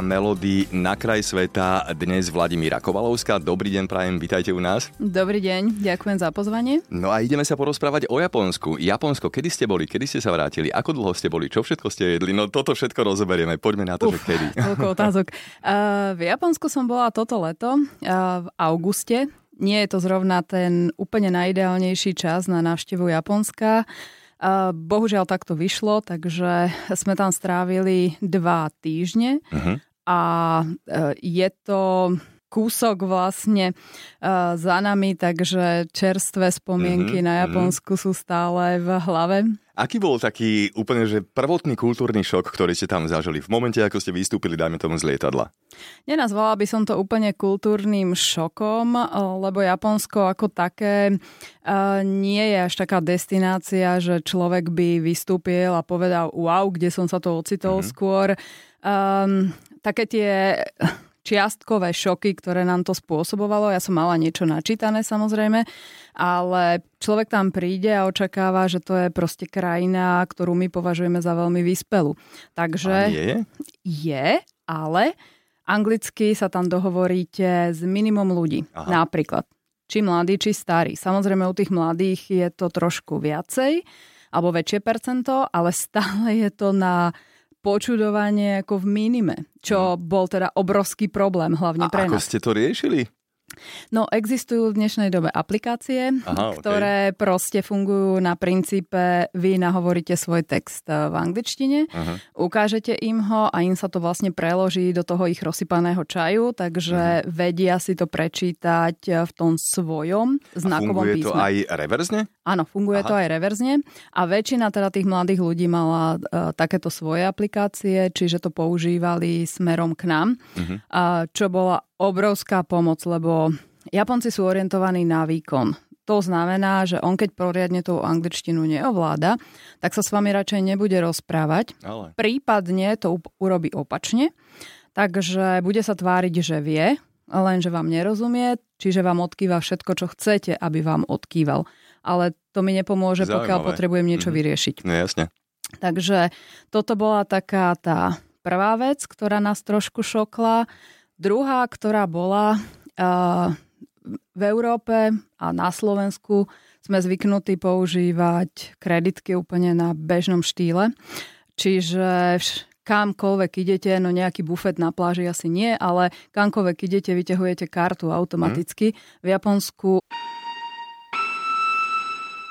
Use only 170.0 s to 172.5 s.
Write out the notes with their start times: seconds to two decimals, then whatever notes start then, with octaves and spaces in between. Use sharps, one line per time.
170.11 A#5
171.13 E6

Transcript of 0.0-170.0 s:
Melody na kraj sveta dnes Vladimíra Kovalovská. Dobrý deň, Prajem, vítajte u nás. Dobrý deň, ďakujem za pozvanie. No a ideme sa porozprávať o Japonsku. Japonsko, kedy ste boli, kedy ste sa vrátili, ako dlho ste boli, čo všetko ste jedli? No toto všetko rozoberieme, poďme na to, Uf, že kedy. Toľko otázok. Uh, v Japonsku som bola toto leto, uh, v auguste. Nie je to zrovna ten úplne najideálnejší čas na návštevu Japonska. Bohužiaľ takto vyšlo, takže sme tam strávili dva týždne uh-huh. a e, je to kúsok vlastne uh, za nami, takže čerstvé spomienky mm-hmm, na Japonsku mm-hmm. sú stále v hlave. Aký bol taký úplne že prvotný kultúrny šok, ktorý ste tam zažili v momente, ako ste vystúpili, dajme tomu z lietadla? Nenazvala by som to úplne kultúrnym šokom, lebo Japonsko ako také nie je až taká destinácia, že človek by vystúpil a povedal wow, kde som sa to ocitol mm-hmm. skôr. Um, také tie čiastkové šoky, ktoré nám to spôsobovalo. Ja som mala niečo načítané samozrejme, ale človek tam príde a očakáva, že to je proste krajina, ktorú my považujeme za veľmi vyspelú. Takže a je? Je, ale anglicky sa tam dohovoríte s minimum ľudí. Aha. Napríklad, či mladí, či starí. Samozrejme u tých mladých je to trošku viacej, alebo väčšie percento, ale stále je to na počudovanie ako v minime, čo mhm. bol teda obrovský problém, hlavne pre A ako ste to riešili? No, existujú v dnešnej dobe aplikácie, Aha, ktoré okay. proste fungujú na princípe, vy nahovoríte svoj text eh, v angličtine, Aha. ukážete im ho a im sa to vlastne preloží do toho ich rozsypaného čaju, takže Aha. vedia si to prečítať eh, v tom svojom znakovom a funguje písme. to aj reverzne? Áno, funguje Aha. to aj reverzne a väčšina teda tých mladých ľudí mala uh, takéto svoje aplikácie, čiže to používali smerom k nám, uh-huh. uh, čo bola obrovská pomoc, lebo Japonci sú orientovaní na výkon. To znamená, že on keď poriadne tú angličtinu neovláda, tak sa s vami radšej nebude rozprávať. Ale. Prípadne to urobí opačne, takže bude sa tváriť, že vie, lenže vám nerozumie, čiže vám odkýva všetko, čo chcete, aby vám odkýval. Ale to mi nepomôže, Zaujímavé. pokiaľ potrebujem niečo mm-hmm. vyriešiť. No jasne. Takže toto bola taká tá prvá vec, ktorá nás trošku šokla. Druhá, ktorá bola uh, v Európe a na Slovensku sme zvyknutí používať kreditky úplne na bežnom štýle. Čiže kamkoľvek idete, no nejaký bufet na pláži asi nie, ale kamkoľvek idete, vyťahujete kartu automaticky. Mm. V Japonsku